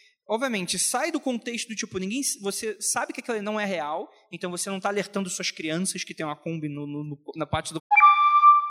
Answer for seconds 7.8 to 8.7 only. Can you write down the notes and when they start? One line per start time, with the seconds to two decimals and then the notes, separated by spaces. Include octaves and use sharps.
7.91 G#5
7.96 D7
8.02 D6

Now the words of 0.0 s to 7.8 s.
Obviamente, sai do contexto do tipo, ninguém, você sabe que aquilo não é real, então você não está alertando suas crianças que tem uma Kombi no, no, na parte do